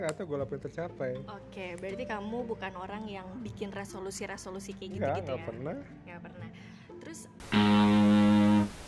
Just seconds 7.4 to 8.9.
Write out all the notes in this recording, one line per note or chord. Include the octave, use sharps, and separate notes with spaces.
G#2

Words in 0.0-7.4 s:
nggak tahu goal apa yang tercapai. Oke, berarti kamu bukan orang yang bikin resolusi-resolusi kayak Nggak, gitu-gitu nggak ya? pernah. Nggak pernah. Terus